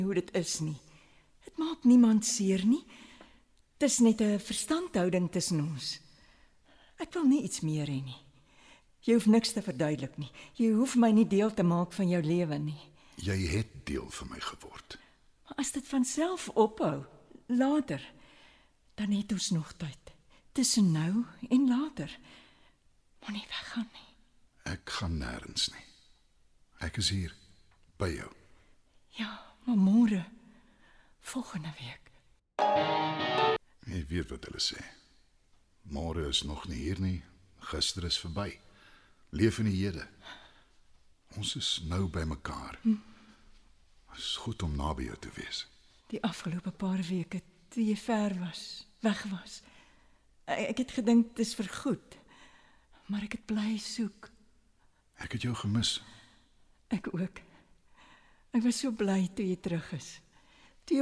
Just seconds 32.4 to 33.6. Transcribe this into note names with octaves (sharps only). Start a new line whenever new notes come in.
D3 G#3 G#5
D#3
F#4 D#5
A4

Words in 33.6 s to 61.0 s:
Jy weet wat hulle sê. Môre is nog nie hier nie. Gister is verby. Leef in die hede. Ons is nou by mekaar. Hm. Is goed om naby jou te wees. Die afgelope paar weke toe jy ver was, weg was. Ek, het gedink dis vir goed. Maar ek het bly soek. Ek het jou gemis. Ek ook. Ek was so bly toe jy terug is. Toe